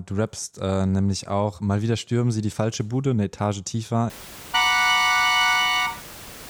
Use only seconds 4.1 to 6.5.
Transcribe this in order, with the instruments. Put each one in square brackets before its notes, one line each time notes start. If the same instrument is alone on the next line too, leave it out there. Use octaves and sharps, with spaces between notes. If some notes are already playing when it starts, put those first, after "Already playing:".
[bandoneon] F#5 A#5 B5 D6 F#6